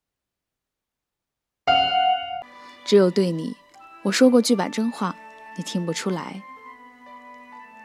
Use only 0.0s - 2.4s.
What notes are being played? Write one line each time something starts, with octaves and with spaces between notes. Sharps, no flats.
F5 F#5